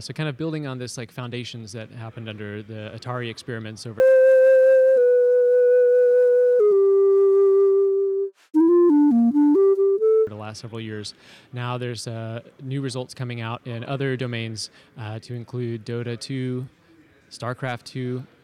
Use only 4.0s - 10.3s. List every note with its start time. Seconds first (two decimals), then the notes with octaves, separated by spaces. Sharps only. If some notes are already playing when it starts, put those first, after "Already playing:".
Already playing: C5
4.97 B4
6.60 G#4
6.72 G4
8.54 D#4
8.60 E4
8.68 F4
8.90 D4
9.11 A#3
9.33 D4
9.55 G4
9.77 G4
9.99 A4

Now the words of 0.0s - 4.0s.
So kind of building on this like foundations that happened under the Atari experiments over